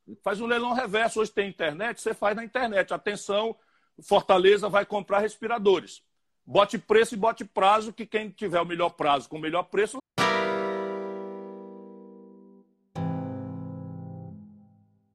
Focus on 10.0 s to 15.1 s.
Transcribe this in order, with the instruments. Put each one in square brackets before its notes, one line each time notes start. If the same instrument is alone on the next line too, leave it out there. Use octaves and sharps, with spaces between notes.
[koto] G3 B3 E4 G4 A#4 F5
[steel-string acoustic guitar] G#2 C3 E3